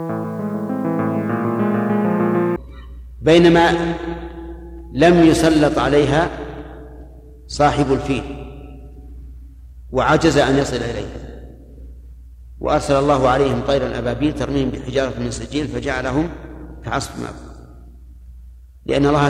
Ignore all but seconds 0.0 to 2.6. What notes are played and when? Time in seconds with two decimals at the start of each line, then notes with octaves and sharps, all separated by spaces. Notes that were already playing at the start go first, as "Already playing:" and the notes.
Already playing: E3
0.09 A2
0.24 A2
0.39 G#3
0.54 A2
0.69 C4
0.85 E3
0.99 A2
1.14 G#3
1.29 A#2
1.45 A#2
1.59 G#3
1.74 A#2
1.90 G#3
2.05 F3
2.20 A#2
2.35 F3